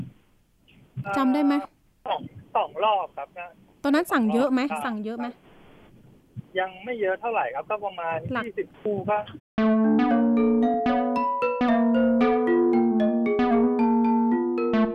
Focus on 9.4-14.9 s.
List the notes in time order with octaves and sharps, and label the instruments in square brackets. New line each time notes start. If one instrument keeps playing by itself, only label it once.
[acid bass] A3 [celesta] A4
[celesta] D4
[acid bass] B3
[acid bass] A#3 [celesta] C#5
[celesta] A4
[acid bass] B3 [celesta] F5
[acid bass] B3 [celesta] C#5
[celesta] B5
B4
[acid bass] B3
[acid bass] A#3 [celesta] E5
[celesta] C5
[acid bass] B3 [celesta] A4
[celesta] F4
[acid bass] A#3 [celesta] G5
[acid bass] A3
[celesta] D#5
[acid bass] A#3
[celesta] G#4
[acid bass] B3
[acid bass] A#3 [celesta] G#4
[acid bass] B3
[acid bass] A#3 [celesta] A5
[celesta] A5
[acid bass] B3 [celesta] F4
[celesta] A#4
[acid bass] A3